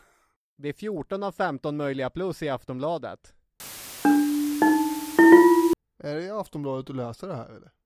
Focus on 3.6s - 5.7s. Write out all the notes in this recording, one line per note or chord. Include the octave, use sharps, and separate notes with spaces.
D4
D#4
E4
F4